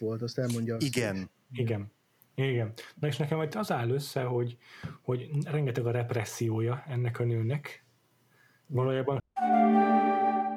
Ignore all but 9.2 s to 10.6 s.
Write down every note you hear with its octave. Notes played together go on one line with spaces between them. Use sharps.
G5
A3 D4 G4 F#5
F5
G5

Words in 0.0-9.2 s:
volt, azt elmondja. Azt Igen. Is. Igen. Igen. Na és nekem majd az áll össze, hogy, hogy rengeteg a repressziója ennek a nőnek, valójában